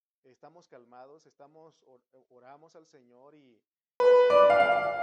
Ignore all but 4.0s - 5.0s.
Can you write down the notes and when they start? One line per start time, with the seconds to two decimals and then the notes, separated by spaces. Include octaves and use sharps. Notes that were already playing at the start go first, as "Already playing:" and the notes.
Already playing: B4
4.30 D5
4.50 F5
4.60 F5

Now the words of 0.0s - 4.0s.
estamos calmados, estamos, oramos al Señor y,